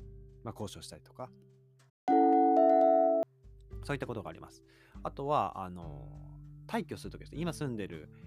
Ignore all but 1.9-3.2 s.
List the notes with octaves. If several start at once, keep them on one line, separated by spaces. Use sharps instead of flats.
C#4 E4 A4 F#5
F#5
E5
F#5
E5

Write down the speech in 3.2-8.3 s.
そういったことがあります。あとは、あの、退去するときですね、今住んでる、